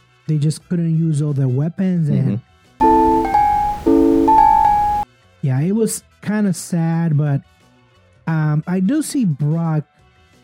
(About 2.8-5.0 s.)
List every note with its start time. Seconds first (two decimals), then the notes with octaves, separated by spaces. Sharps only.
2.81 C4 E4 A4 A5
3.25 G5
3.34 G#5
3.86 C#4 E4 A4
4.28 A5
4.38 G#5
4.65 G#5